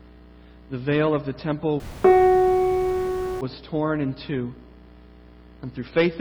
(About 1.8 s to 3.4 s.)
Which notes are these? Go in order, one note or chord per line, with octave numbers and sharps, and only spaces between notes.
F#4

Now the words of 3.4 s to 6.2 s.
was torn in two, and through faith